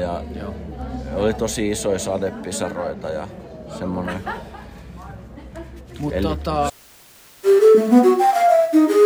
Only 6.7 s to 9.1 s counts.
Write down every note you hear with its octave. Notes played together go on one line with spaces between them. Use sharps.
G4
A4
A3
B3
F#4
G5
F5
E5
D#4
G#4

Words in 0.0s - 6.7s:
ja Joo. oli tosi isoja sadepisaroita ja semmonen. Mut Eli tota,